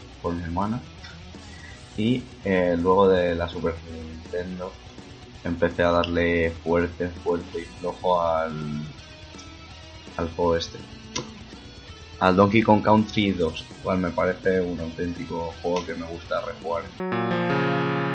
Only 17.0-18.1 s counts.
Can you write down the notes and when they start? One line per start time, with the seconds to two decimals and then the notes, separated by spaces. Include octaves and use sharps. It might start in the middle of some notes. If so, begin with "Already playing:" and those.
Already playing: F#3
17.12 A#2
17.31 F3
17.50 C#3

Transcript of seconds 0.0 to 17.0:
por mi hermana. Y eh, luego de la Super Nintendo empecé a darle fuerte, fuerte y flojo al, al juego este. Al Donkey Kong Country 2, cual me parece un auténtico juego que me gusta rejugar